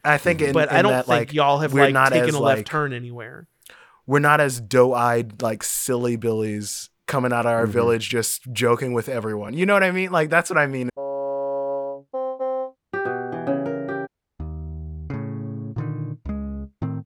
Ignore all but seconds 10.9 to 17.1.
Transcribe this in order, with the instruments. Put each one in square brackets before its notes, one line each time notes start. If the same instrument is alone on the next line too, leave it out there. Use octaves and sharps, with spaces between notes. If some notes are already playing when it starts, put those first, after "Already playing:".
[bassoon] C#3
C4
C4
[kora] G4
B2
E3
C#3
A#4
G4
[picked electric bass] D#2
A2 C#3
A#2 D3 D#3
C#2 G#3
A2 D#3 C4